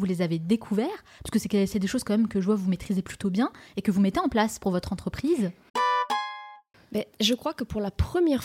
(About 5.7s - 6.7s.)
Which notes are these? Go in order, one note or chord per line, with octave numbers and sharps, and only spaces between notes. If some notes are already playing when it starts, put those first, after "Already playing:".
B4 D5
G#5 C6